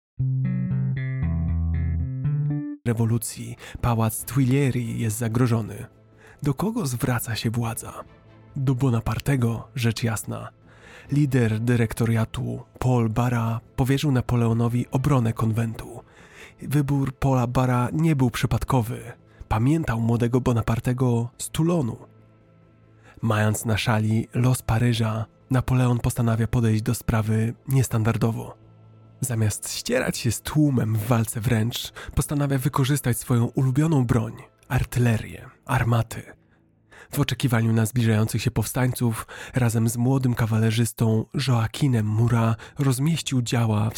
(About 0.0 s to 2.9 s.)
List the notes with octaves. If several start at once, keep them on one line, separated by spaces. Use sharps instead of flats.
C3
F#3
C3
C3
E2
E2
C3
C3
D3
D4